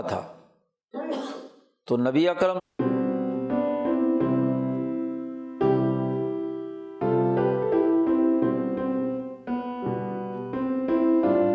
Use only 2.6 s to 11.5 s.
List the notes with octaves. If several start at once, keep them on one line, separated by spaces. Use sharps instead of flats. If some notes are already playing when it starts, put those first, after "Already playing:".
B2 G3 C4
B3 D4
C4 E4
C3 E3 G3 C4 E4
C3 E3 G3 E4 G4
C3 G3 F4 A4
G4 B4
A4
E4 G4
C4 E4
B2 G3 C4
C4
B3
B2 G3
C4
C4 E4
A2 G3 D4 F4